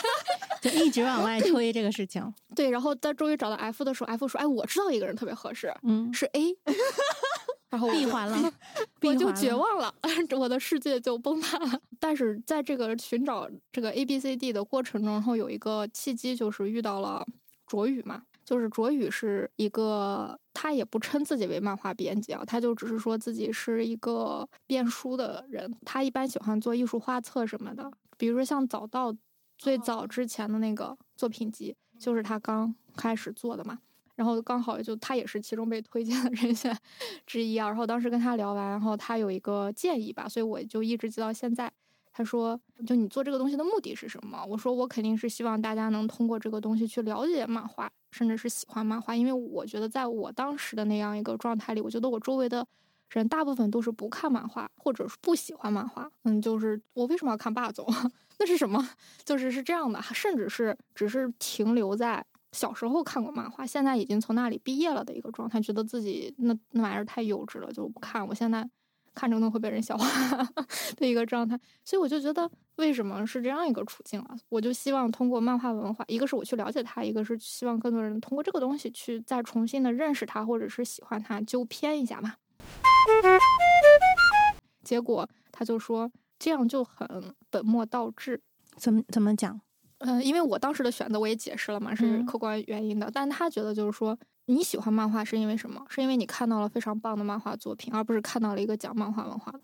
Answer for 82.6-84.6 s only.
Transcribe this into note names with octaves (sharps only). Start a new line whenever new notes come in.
C6
A4
F#4
C6
F5
D5
F#5
F6
G#5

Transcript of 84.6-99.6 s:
结果他就说这样就很本末倒置，怎么怎么讲？嗯，因为我当时的选择我也解释了嘛，是客观原因的，但他觉得就是说。你喜欢漫画是因为什么？是因为你看到了非常棒的漫画作品，而不是看到了一个讲漫画文化的。